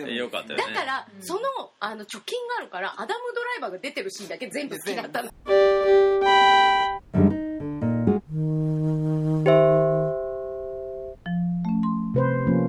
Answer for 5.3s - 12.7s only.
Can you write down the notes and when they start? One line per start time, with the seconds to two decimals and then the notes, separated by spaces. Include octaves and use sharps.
5.47 G4 D5
5.85 G4
6.22 G5 B5
7.13 F#2 D3 D#3 F3 G3 G#3
7.30 D#4
7.60 D3
7.81 A#2 D#4
8.07 G#3 F4 F#4 G#4
8.27 D#3
9.46 G4 C5 E5
11.26 F3
11.65 A3 C#4
11.83 C6
12.14 C3 B4 C5
12.47 F3 A#3 C#4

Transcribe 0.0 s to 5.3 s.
全部よかっただから、そのあの貯金があるからアダムドライバーが出てるシーンだけ全部好きだったの。